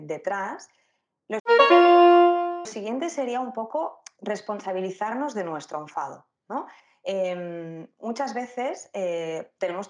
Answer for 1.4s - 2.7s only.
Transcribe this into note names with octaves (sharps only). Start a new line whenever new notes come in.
A#4
C#5
F4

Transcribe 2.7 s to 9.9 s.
siguiente sería un poco responsabilizarnos de nuestro enfado, ¿no? Em, muchas veces eh, tenemos